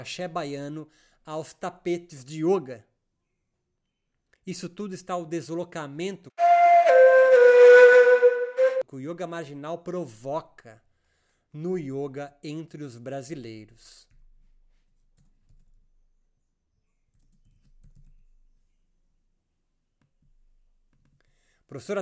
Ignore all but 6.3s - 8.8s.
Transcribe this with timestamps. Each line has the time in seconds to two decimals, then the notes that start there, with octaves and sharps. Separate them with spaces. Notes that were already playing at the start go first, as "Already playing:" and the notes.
6.40 F5
6.86 E5
6.89 C5
7.31 C5
7.36 B4
8.58 C5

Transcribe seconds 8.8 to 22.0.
que o yoga marginal provoca no yoga entre os brasileiros. Professora